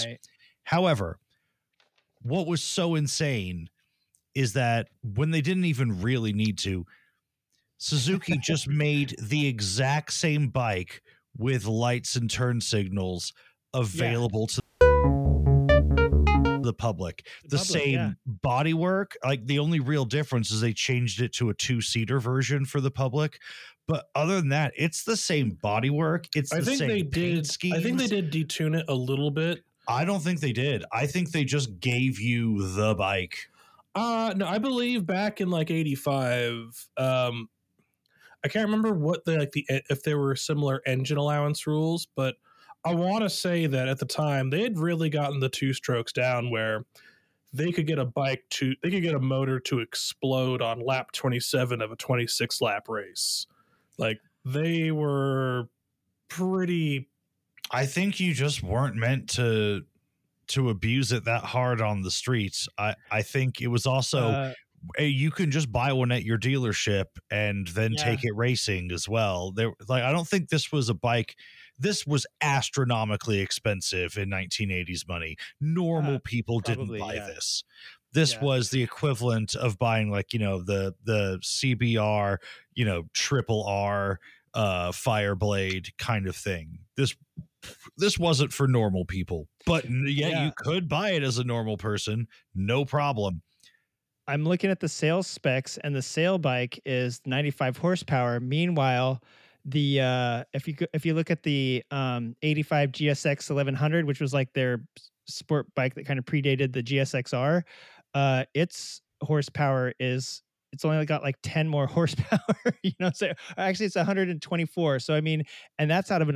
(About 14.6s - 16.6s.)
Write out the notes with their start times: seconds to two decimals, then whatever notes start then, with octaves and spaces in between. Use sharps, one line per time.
14.81 D2 B4
15.04 C#3
15.25 D2
15.46 C#3
15.69 D2 D5
15.91 C#3
15.97 A#4
16.12 D2
16.27 G#4
16.35 C#3
16.45 A#4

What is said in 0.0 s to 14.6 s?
Right. However, what was so insane is that when they didn't even really need to, Suzuki just made the exact same bike with lights and turn signals available to